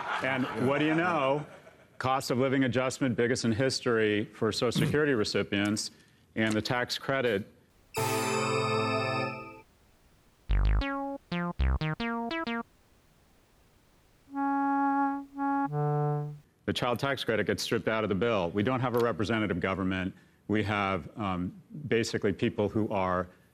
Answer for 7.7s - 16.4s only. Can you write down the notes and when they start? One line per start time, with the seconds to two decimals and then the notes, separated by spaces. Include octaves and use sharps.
7.94 A2 C3 A4 D#6 D7 E7
10.49 G1
10.65 G#1
10.81 C#4
11.32 F3
11.59 C2
11.81 D#3
12.00 A#3
12.31 E4
12.47 A#3
14.30 C#4
15.31 C#4
15.67 D3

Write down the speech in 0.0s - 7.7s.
and what do you know? Cost of living adjustment, biggest in history for Social Security recipients, and the tax credit,